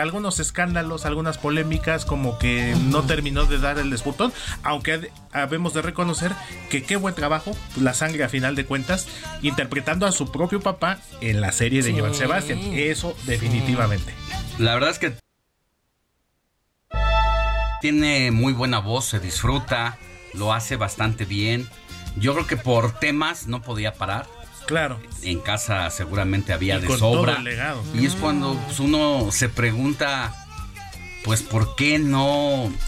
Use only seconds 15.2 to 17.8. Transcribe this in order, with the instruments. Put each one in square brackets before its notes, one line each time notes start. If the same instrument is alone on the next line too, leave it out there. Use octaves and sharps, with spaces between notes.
[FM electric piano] G#1 [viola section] E5 A5